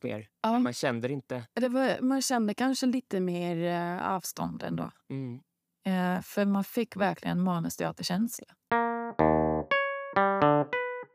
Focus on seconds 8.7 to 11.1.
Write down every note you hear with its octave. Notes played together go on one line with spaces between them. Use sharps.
A#3
D#2
C#5
G3
D3
B4